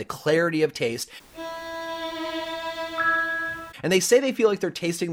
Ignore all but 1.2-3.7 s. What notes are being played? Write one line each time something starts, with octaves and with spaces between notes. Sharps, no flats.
E4
E6 G#6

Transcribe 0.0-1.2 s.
clarity of taste,